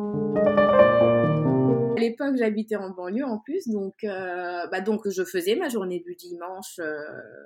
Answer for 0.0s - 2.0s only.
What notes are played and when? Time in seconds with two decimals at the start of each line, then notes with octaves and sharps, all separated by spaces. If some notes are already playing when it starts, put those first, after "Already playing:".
Already playing: G#3
0.14 D3
0.35 G#3 D#5
0.46 D5
0.57 G#3 D5
0.69 D5
0.73 C5
0.79 A#2 D5
1.01 A#2
1.23 D#3
1.45 C3
1.68 A#3